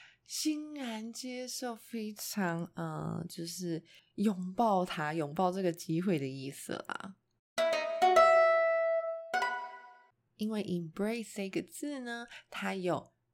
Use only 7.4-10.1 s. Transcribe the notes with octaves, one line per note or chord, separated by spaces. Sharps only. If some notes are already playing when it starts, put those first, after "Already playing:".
E4
D#4
F#4
E5
F#5
B5